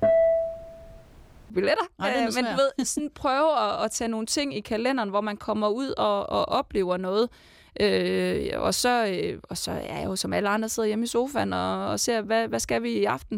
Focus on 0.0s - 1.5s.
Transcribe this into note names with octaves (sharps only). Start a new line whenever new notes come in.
E5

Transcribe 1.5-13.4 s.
billetter. Ej, men du ved, sådan prøve at, at tage nogle ting i kalenderen, hvor man kommer ud og, og oplever noget. Øh, og, så, øh, og så er jeg jo som alle andre sidder hjemme i sofaen og, og ser, hvad, hvad skal vi i aften?